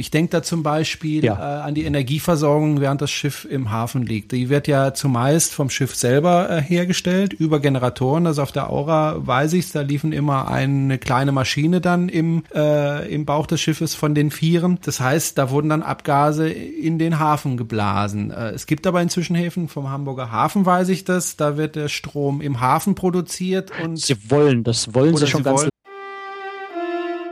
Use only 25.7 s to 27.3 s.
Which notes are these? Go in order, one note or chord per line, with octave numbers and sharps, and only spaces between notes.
G4
E4 F4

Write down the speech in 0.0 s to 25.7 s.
Ich denke da zum Beispiel ja. äh, an die Energieversorgung, während das Schiff im Hafen liegt. Die wird ja zumeist vom Schiff selber äh, hergestellt, über Generatoren. Also auf der Aura weiß ich da liefen immer eine kleine Maschine dann im, äh, im Bauch des Schiffes von den Vieren. Das heißt, da wurden dann Abgase in den Hafen geblasen. Äh, es gibt aber inzwischen Häfen, vom Hamburger Hafen weiß ich das, da wird der Strom im Hafen produziert und. Sie wollen, das wollen sie schon sie ganz wollen.